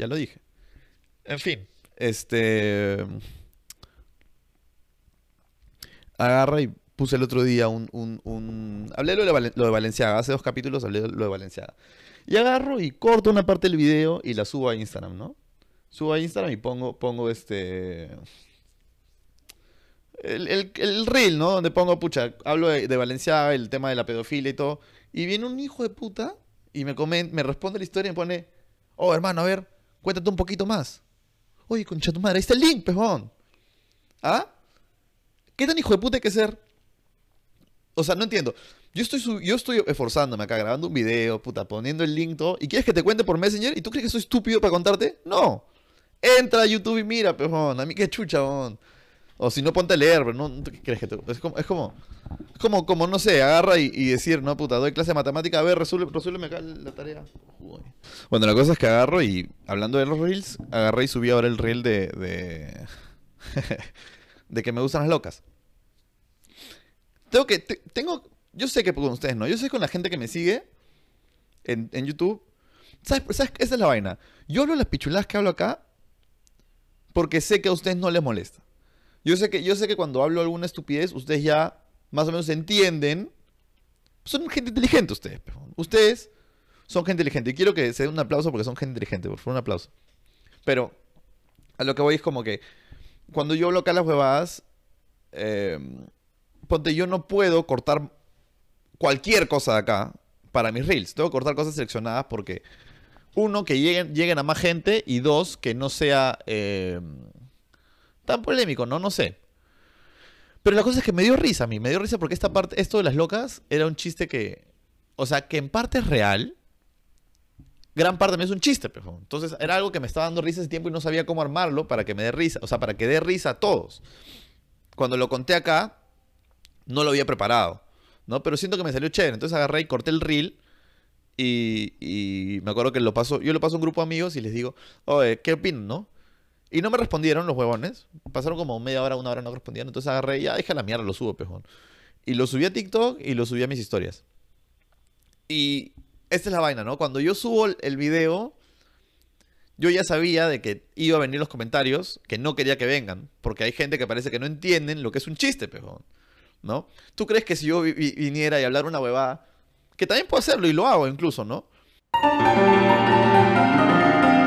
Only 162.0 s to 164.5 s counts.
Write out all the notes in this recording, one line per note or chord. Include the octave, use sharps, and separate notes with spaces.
A#5
D4 A5
A#2
G5
G3
A5
A#2
D4 A#5
A#2
A5
G3
G5
A#2
C4 F5
D3
D#5
F3
F5
D3
C4 F5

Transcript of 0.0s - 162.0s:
lo dije. En fin, este. Agarra y puse el otro día un... un, Hablé lo de, de Valenciaga, hace dos capítulos hablé lo de Valenciaga. Y agarro y corto una parte del video y la subo a Instagram, ¿no? Subo a Instagram y pongo, pongo este... El, el, reel, ¿no? Donde pongo, pucha, hablo de, Valenciaga, el tema de la pedofilia y todo. Y viene un hijo de puta y me, me responde la historia y me pone, oh, hermano, a ver, cuéntate un poquito más. Oye, concha tu madre, ahí está el link, pejón. ¿Ah? ¿Qué tan hijo de puta hay que ser o sea, no entiendo. Yo estoy, yo estoy esforzándome acá, grabando un video, puta, poniendo el link, todo. ¿Y quieres que te cuente por Messenger? ¿Y tú crees que soy estúpido para contarte? No. Entra a YouTube y mira, pejón. A mí qué chucha, O si no, ponte a leer, pero no, ¿qué crees que te... Es como, es como, como, como, no sé, agarra y, decir, no, puta, doy clase de matemática, a ver, resuelve, resuélveme acá la tarea. Bueno, la cosa es que agarro y, hablando de los reels, agarré y subí ahora el reel de... de, de que me gustan las locas. Tengo que. tengo. Yo sé que con ustedes no. Yo sé con la gente que me sigue en, YouTube. ¿Sabes? ¿Sabes? Esa es la vaina. Yo hablo las pichuladas que hablo acá porque sé que a ustedes no les molesta. Yo sé que, yo sé que cuando hablo alguna estupidez, ustedes ya más o menos entienden. Son gente inteligente ustedes. Ustedes son gente inteligente. Y quiero que se den un aplauso porque son gente inteligente. Por favor, un aplauso. Pero a lo que voy es como que cuando yo hablo acá las huevadas, eh, ponte, yo no puedo cortar cualquier cosa de acá para mis reels. Tengo que cortar cosas seleccionadas porque, uno, que lleguen, lleguen a más gente y dos, que no sea eh, tan polémico, ¿no? No sé. Pero la cosa es que me dio risa a mí, me dio risa porque esta parte, esto de las locas, era un chiste que, o sea, que en parte es real, gran parte mí es un chiste, pero entonces era algo que me estaba dando risa ese tiempo y no sabía cómo armarlo para que me dé risa, o sea, para que dé risa a todos. Cuando lo conté acá, no lo había preparado, ¿no? Pero siento que me salió chévere. Entonces agarré y corté el reel y, me acuerdo que lo paso, yo lo paso a un grupo de amigos y les digo, oye, ¿qué opinan, no? Y no me respondieron los huevones. Pasaron como media hora, una hora no respondían. Entonces agarré y ya, deja la mierda, lo subo, pejón. Y lo subí a TikTok y lo subí a mis historias. Y esta es la vaina, ¿no? Cuando yo subo el video, yo ya sabía de que iba a venir los comentarios que no quería que vengan. Porque hay gente que parece que no entienden lo que es un chiste, pejón. ¿No? ¿Tú crees que si yo viniera y hablar una huevada, que también puedo hacerlo y lo hago incluso, ¿no?